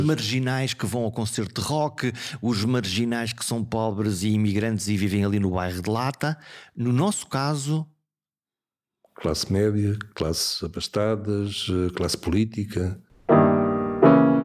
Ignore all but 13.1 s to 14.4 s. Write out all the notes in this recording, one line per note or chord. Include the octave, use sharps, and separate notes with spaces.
G2 D#3 A#3 E4
C#3 E3 A#3 C#4 E4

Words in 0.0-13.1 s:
Os marginais que vão ao concerto de rock, os marginais que são pobres e imigrantes e vivem ali no bairro de Lata. No nosso caso. Classe média, classes abastadas, eh, classe política.